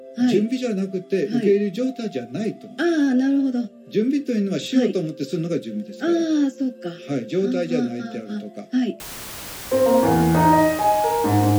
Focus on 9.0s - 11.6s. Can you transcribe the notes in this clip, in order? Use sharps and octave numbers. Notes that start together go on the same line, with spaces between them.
C4
A#3
E2
D#4
D#5
G#5
A#4
G#2
G#2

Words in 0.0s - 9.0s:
準備じゃなくてはい。受け入れる状態じゃないと、ああなるほど。準備というのはしようと思ってするのが準備ですから、はいああそうか。状態じゃないであるとかはい。